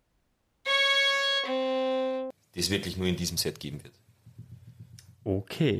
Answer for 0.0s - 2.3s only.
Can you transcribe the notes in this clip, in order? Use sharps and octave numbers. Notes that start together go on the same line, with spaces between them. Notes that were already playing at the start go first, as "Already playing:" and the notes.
C#5 C#6
C4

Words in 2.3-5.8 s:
die es wirklich nur in diesem Set geben wird. Okay.